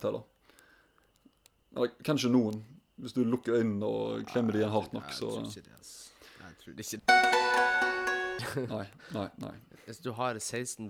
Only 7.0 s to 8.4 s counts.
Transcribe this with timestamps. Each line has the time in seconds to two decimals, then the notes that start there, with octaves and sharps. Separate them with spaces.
7.08 F#4 F#5
7.23 F#5
7.32 B4 A5
7.54 A5
7.56 C#5 F#5
7.82 F#4
8.07 C#5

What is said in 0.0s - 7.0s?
heller. Eller kanskje noen. Hvis du lukker øynene og klemmer de igjen hardt nok, Jeg tror ikke det, Altså. Jeg tror ikke